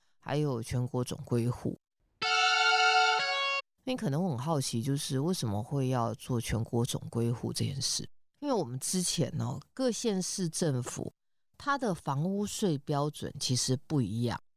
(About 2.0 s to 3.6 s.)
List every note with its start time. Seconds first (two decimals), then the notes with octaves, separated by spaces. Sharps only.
2.23 A4 F#5 F6
3.20 C#5